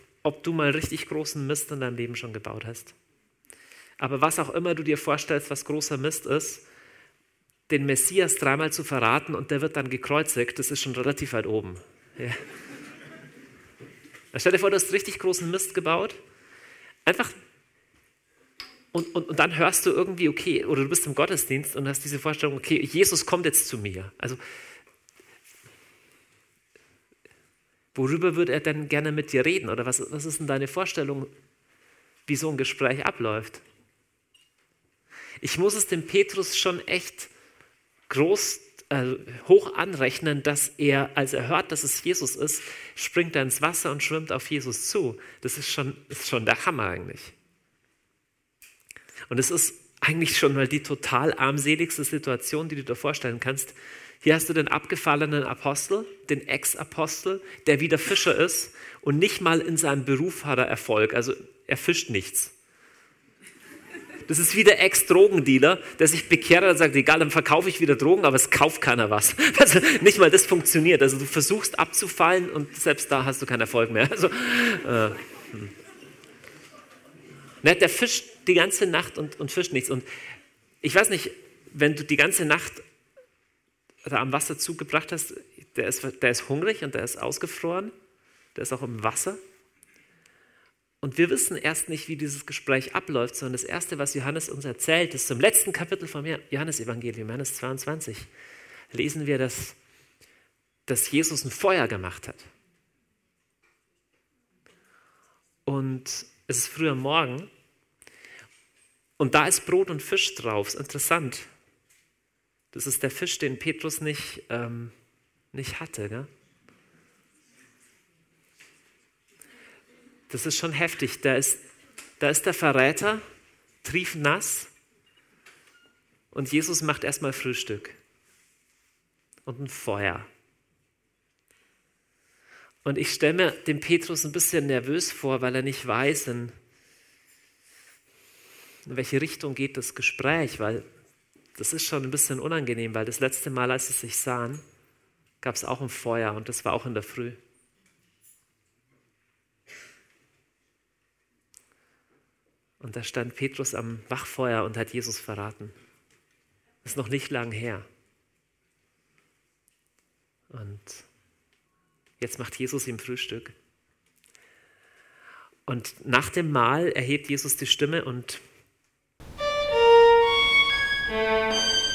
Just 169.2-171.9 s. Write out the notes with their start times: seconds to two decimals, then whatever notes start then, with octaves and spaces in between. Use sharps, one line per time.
169.39 D5
169.71 A#4
170.25 C#6
170.72 G#6
171.08 A3
171.53 G6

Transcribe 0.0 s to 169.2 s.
ob du mal richtig großen Mist in deinem Leben schon gebaut hast. Aber was auch immer du dir vorstellst, was großer Mist ist, den Messias dreimal zu verraten und der wird dann gekreuzigt, das ist schon relativ weit oben. Ja. Stell dir vor, du hast richtig großen Mist gebaut. Einfach. Und, und, und dann hörst du irgendwie, okay, oder du bist im Gottesdienst und hast diese Vorstellung, okay, Jesus kommt jetzt zu mir. Also, worüber würde er denn gerne mit dir reden? Oder was, was ist denn deine Vorstellung, wie so ein Gespräch abläuft? Ich muss es dem Petrus schon echt groß äh, hoch anrechnen, dass er, als er hört, dass es Jesus ist, springt er ins Wasser und schwimmt auf Jesus zu. Das ist schon, ist schon der Hammer eigentlich. Und es ist eigentlich schon mal die total armseligste Situation, die du dir vorstellen kannst. Hier hast du den abgefallenen Apostel, den Ex-Apostel, der wieder Fischer ist und nicht mal in seinem Beruf hat er Erfolg. Also er fischt nichts. Das ist wie der Ex-Drogendealer, der sich bekehrt und sagt, egal, dann verkaufe ich wieder Drogen, aber es kauft keiner was. Also nicht mal das funktioniert. Also du versuchst abzufallen und selbst da hast du keinen Erfolg mehr. Also, äh, hm. Der fischt die ganze Nacht und, und fischt nichts. Und ich weiß nicht, wenn du die ganze Nacht da am Wasser zugebracht hast, der ist, der ist hungrig und der ist ausgefroren, der ist auch im Wasser. Und wir wissen erst nicht, wie dieses Gespräch abläuft, sondern das Erste, was Johannes uns erzählt, ist zum letzten Kapitel vom Johannesevangelium, Johannes 22, lesen wir, dass, dass Jesus ein Feuer gemacht hat. Und es ist früher Morgen und da ist Brot und Fisch drauf. Ist interessant. Das ist der Fisch, den Petrus nicht, ähm, nicht hatte. Gell? Das ist schon heftig. Da ist, da ist der Verräter, triefnass, und Jesus macht erstmal Frühstück und ein Feuer. Und ich stelle mir den Petrus ein bisschen nervös vor, weil er nicht weiß, in, in welche Richtung geht das Gespräch, weil das ist schon ein bisschen unangenehm, weil das letzte Mal, als sie sich sahen, gab es auch ein Feuer und das war auch in der Früh. Und da stand Petrus am Wachfeuer und hat Jesus verraten. Das ist noch nicht lang her. Und jetzt macht Jesus ihm Frühstück. Und nach dem Mahl erhebt Jesus die Stimme und,